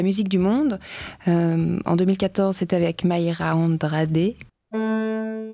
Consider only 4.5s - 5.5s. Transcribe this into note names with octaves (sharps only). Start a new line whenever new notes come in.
A3